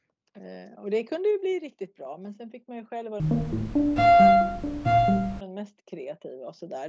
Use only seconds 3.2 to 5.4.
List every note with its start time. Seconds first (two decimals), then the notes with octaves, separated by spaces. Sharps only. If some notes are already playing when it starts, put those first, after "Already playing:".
Already playing: D#3
3.31 A#3
3.53 A2
3.75 D4
3.97 A2 F5
4.20 G3
4.41 F4
4.64 D4
4.86 A#2 F5
5.08 G3